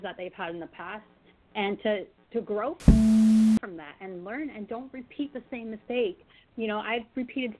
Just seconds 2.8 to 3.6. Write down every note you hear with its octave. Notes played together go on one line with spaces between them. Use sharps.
A3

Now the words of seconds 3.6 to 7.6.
from that and learn and don't repeat the same mistake. You know, I've repeated